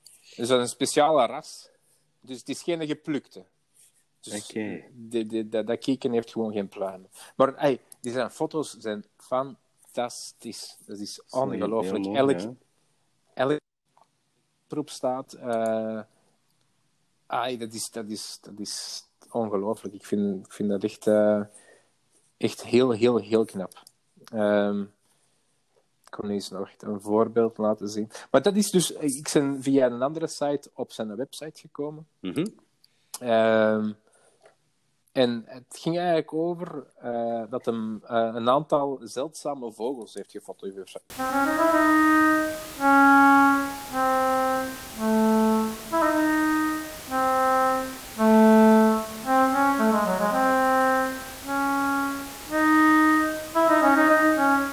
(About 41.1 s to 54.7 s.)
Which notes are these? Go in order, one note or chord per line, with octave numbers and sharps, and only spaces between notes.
C4
C#4
D#4
E4
D#4
C#4
C4
A3
E4
D#4
C4
A3
C4
C#4
A3
G#3
F#3
G#3
C4
C#4
D#4
E4
D#4
C#4
D#4
D#4
C#4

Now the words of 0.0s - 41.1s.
Dus dat is een speciale ras. Dus het is geen geplukte. Dus die- dat, dat kieken heeft gewoon geen pluimen. Maar hey, die zijn foto's zijn fantastisch. Dat is ongelooflijk. mooi, Elk, hè? elk erop staat. ai, dat, is, dat, is, dat is ongelooflijk. Ik vind, ik vind dat echt, eh, echt heel, heel, heel knap. Ik kon eens nog echt een voorbeeld laten zien. Maar dat is dus, ik ben via een andere site op zijn website gekomen. Mhm. Ehm, en het ging eigenlijk over eh, dat hem eh, een aantal zeldzame vogels heeft gefoto-